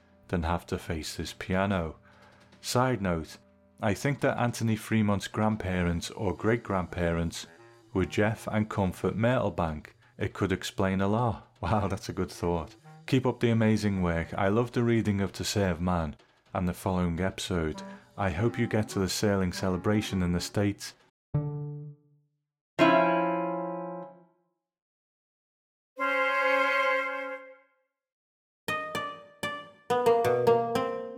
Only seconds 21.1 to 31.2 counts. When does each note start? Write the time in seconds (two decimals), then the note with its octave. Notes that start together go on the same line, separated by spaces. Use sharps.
21.34 D3
22.79 F3 C#4 E4
25.97 C#4 C5
28.68 D#5
28.95 D5
29.43 D5
29.90 B3
30.06 A#3
30.24 B2
30.47 A#3
30.75 C4